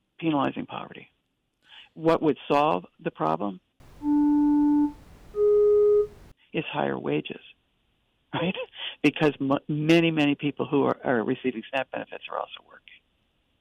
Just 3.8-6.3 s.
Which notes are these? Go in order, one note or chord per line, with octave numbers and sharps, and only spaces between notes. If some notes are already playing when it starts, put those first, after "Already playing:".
D4
G#4